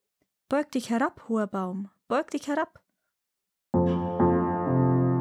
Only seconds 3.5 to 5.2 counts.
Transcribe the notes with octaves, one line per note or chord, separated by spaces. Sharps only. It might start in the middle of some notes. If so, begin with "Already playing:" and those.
F2
F2
C3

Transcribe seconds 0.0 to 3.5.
Beug dich herab, hoher Baum, beug dich herab.